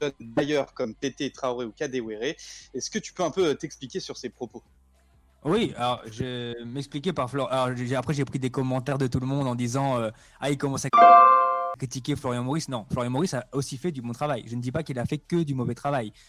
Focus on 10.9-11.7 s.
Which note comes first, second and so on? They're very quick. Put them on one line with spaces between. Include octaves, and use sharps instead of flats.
D6 F5 C5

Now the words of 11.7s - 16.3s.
critiquer Florian Maurice. Non, Florian Maurice a aussi fait du bon travail. Je ne dis pas qu'il a fait que du mauvais travail,